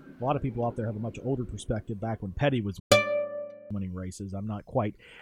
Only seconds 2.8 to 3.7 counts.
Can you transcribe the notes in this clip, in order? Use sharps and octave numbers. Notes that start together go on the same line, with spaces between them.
D5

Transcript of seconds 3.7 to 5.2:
winning races. I'm not quite